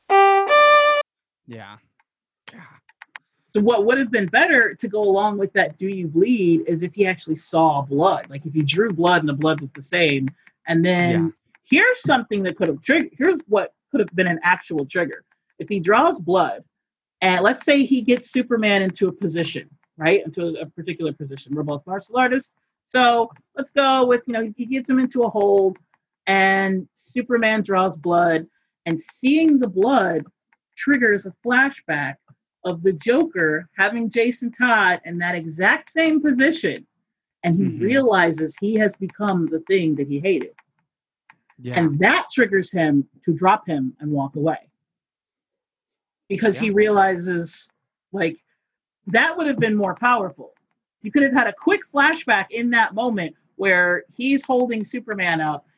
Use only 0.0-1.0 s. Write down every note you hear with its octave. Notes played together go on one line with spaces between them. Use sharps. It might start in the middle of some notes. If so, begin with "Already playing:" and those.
G4
D5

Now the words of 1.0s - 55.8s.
yeah. God. So what would have been better to go along with that "Do you bleed?" is if he actually saw blood, like if he drew blood and the blood was the same, and then Yeah. here's something that could have triggered. Here's what could have been an actual trigger. If he draws blood, and let's say he gets Superman into a position, right, into a, a particular position. We're both martial artists, so let's go with you know he gets him into a hold, and Superman draws blood, and seeing the blood triggers a flashback of the Joker having Jason Todd in that exact same position, and he Mhm. realizes he has become the thing that he hated, Yeah, and that triggers him to drop him and walk away because he realizes, like, that would have been more powerful. You could have had a quick flashback in that moment where he's holding Superman up,